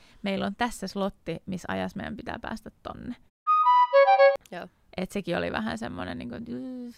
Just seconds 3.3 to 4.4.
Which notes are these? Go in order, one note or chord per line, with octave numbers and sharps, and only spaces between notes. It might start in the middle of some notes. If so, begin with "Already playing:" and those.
D#6
B5
C#5
G5
C#5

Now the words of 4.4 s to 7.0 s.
Joo. Et sekin oli vähän semmoinen, niin kuin,